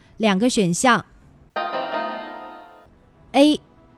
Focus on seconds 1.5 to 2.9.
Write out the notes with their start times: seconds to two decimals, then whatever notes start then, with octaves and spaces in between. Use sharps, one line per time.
1.56 F4 D#5 G5
1.73 E3 F3 C4 D#4
1.92 A3 B3 D#4 F4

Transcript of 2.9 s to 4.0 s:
：A